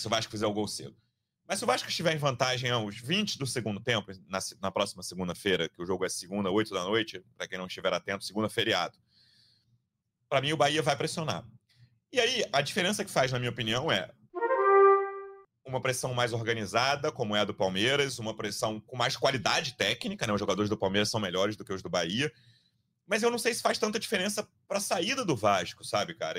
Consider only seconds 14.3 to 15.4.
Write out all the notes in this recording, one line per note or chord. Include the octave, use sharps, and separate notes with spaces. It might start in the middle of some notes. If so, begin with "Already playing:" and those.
F4
A#4
C5
G4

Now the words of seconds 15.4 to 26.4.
uma pressão mais organizada, como é a do Palmeiras, uma pressão com mais qualidade técnica, né? Os jogadores do Palmeiras são melhores do que os do Bahia mas eu não sei se faz tanta diferença para a saída do Vasco, sabe, cara?